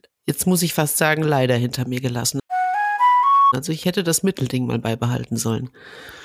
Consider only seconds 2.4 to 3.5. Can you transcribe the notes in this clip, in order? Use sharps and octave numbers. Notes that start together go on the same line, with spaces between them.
F#5
G#5
B5
C#6